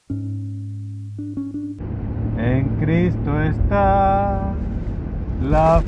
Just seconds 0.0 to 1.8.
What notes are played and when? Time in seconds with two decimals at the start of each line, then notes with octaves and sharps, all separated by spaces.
0.10 G#2 C#4
1.19 D4
1.37 C#4
1.54 D4